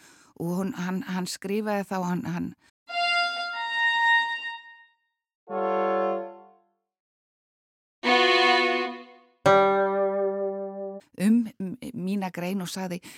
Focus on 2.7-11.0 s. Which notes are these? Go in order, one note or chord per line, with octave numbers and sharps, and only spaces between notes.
F5
A#5
G3 F4 A4 C#5 F#5
B3 F4 F#4
G3